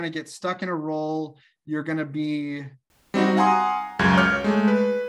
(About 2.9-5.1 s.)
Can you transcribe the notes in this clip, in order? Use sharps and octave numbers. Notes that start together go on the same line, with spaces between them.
G3 C4 D#4 F#4
F5 F#5 G#5 A#5 C6 D#6
C#2 F#2 C#3 F#3 G#6
C#5 D6 F6 G6
G#3 A3
B4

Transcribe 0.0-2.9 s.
to get stuck in a role you're going to be